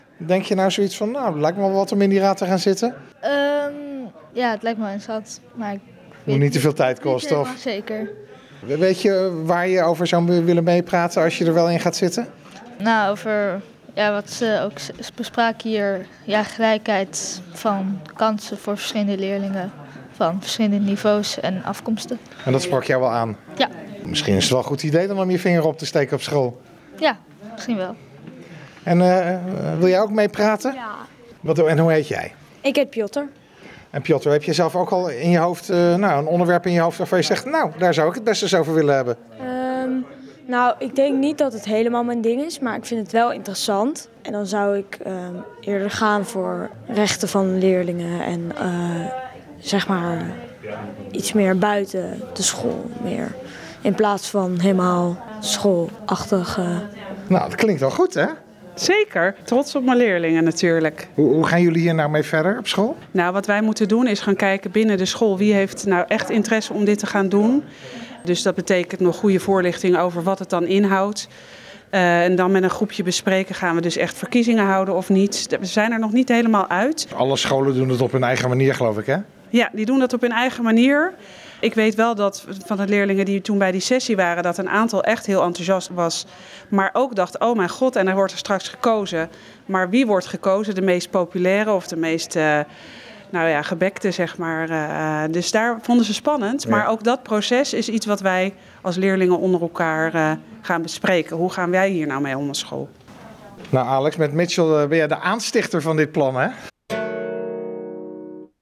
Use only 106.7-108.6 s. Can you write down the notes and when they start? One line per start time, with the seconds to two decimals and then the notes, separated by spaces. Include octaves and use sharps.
106.90 D#3 F#3 A3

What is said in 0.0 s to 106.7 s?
Denk je nou zoiets van, nou, het lijkt me wel wat om in die raad te gaan zitten? Um, ja, het lijkt me wel interessant, maar ik Moet niet te veel tijd kosten, of? Zeker. Weet je waar je over zou willen meepraten als je er wel in gaat zitten? Nou, over ja, wat ze ook bespraken hier, ja, gelijkheid van kansen voor verschillende leerlingen van verschillende niveaus en afkomsten. En dat sprak jou wel aan? Ja. Misschien is het wel een goed idee dan om je vinger op te steken op school. Ja, misschien wel. En uh, wil jij ook meepraten? Ja. Wat, en hoe heet jij? Ik heet Piotr. En Piotr, heb je zelf ook al in je hoofd uh, nou, een onderwerp in je hoofd waarvan je zegt, nou, daar zou ik het best eens over willen hebben? Um, nou, ik denk niet dat het helemaal mijn ding is, maar ik vind het wel interessant. En dan zou ik um, eerder gaan voor rechten van leerlingen en uh, zeg maar iets meer buiten de school meer. In plaats van helemaal schoolachtig. Nou, dat klinkt wel goed, hè? Zeker, trots op mijn leerlingen natuurlijk. Hoe, hoe, gaan jullie hier nou mee verder op school? Nou, wat wij moeten doen is gaan kijken binnen de school wie heeft nou echt interesse om dit te gaan doen. Dus dat betekent nog goede voorlichting over wat het dan inhoudt. Uh, en dan met een groepje bespreken gaan we dus echt verkiezingen houden of niet. We zijn er nog niet helemaal uit. Alle scholen doen het op hun eigen manier, geloof ik, hè? Ja, die doen dat op hun eigen manier. Ik weet wel dat van de leerlingen die toen bij die sessie waren, dat een aantal echt heel enthousiast was. Maar ook dacht, oh mijn god, en er wordt er straks gekozen. Maar wie wordt gekozen? De meest populaire of de meest uh, nou ja, gebekte, zeg maar. Uh, dus daar vonden ze spannend. Ja. Maar ook dat proces is iets wat wij als leerlingen onder elkaar uh, gaan bespreken. Hoe gaan wij hier nou mee om als school? Nou Alex, met Mitchell ben jij de aanstichter van dit plan hè?